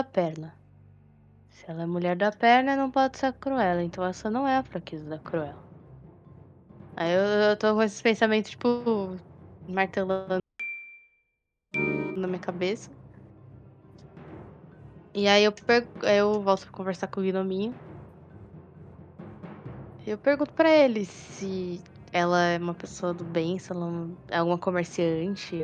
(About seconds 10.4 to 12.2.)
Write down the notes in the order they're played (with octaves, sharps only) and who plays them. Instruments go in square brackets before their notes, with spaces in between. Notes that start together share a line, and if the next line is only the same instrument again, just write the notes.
[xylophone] D7
[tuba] D2 [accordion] G3 D#4 [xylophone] D7